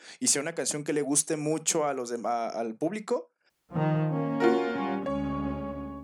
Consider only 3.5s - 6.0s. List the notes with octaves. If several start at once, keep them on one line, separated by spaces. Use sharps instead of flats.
D#3 F3
A#3 C#4
F4 F#4 A#4
G3 C#4
D2 G#3 C#4 C#5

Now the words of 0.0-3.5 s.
y sea una canción que le guste mucho a los demás, al público,